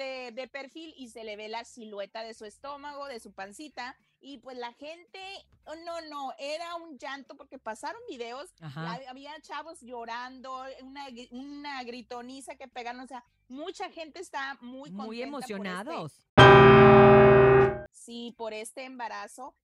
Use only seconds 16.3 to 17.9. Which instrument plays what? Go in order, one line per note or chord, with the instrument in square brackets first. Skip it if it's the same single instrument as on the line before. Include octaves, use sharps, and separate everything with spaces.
[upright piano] A1 D2 C3 B5 G6 G7